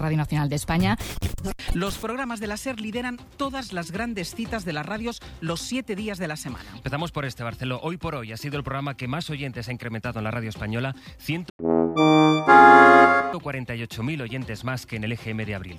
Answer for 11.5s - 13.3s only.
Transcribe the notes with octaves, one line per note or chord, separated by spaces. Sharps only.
E2
D#3 D6
F2 C#4 F4 G#4 C#5 F5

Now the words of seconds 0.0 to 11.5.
Radio Nacional de España. Los programas de la SER lideran todas las grandes citas de las radios los siete días de la semana. Empezamos por este, Barceló. Hoy por hoy ha sido el programa que más oyentes ha incrementado en la radio española,